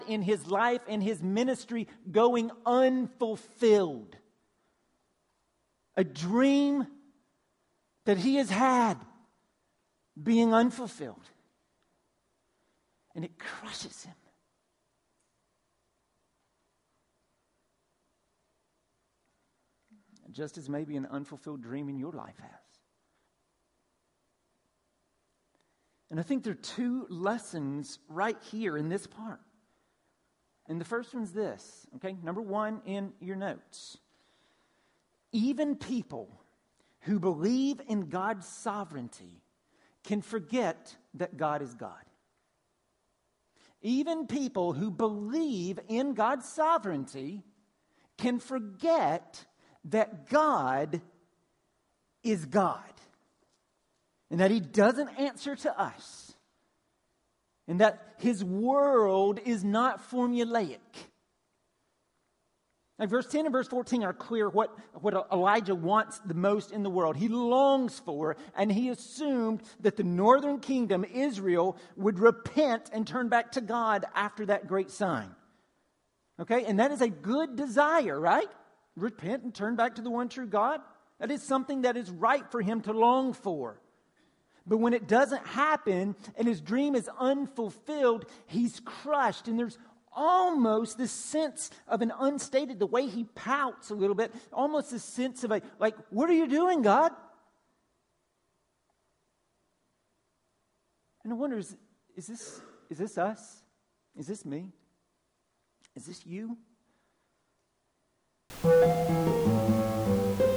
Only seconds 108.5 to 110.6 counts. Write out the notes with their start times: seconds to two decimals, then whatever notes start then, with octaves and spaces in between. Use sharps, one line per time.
108.64 E3
108.82 F5
109.09 E3
109.27 A#4
109.45 A2
109.68 A2
110.06 G2
110.40 C5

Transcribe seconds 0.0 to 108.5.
in his life and his ministry going unfulfilled. A dream that he has had being unfulfilled. And it crushes him. Just as maybe an unfulfilled dream in your life has. And I think there are two lessons right here in this part. And the first one's this, okay? Number one in your notes. Even people who believe in God's sovereignty can forget that God is God. Even people who believe in God's sovereignty can forget that God is God and that he doesn't answer to us, and that his world is not formulaic. Like verse 10 and verse 14 are clear what, what Elijah wants the most in the world. He longs for, and he assumed that the northern kingdom, Israel, would repent and turn back to God after that great sign. Okay? And that is a good desire, right? Repent and turn back to the one true God. That is something that is right for him to long for. But when it doesn't happen and his dream is unfulfilled, he's crushed. And there's almost this sense of an unstated, the way he pouts a little bit, almost this sense of a, like, what are you doing, God? And I wonder, is, is this, is this us? Is this me? Is this you?